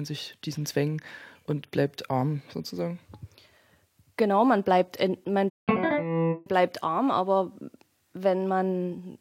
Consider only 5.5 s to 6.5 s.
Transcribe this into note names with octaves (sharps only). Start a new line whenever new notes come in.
A3
F#3
E4
D4
E3